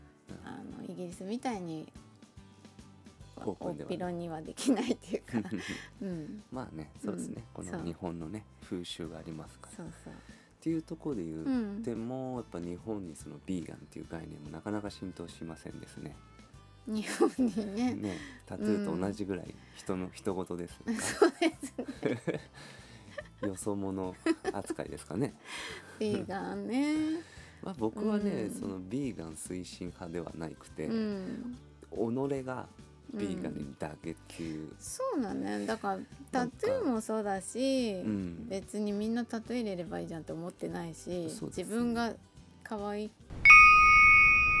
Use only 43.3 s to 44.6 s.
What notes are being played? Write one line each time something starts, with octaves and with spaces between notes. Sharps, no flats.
C#7
D#6 D#7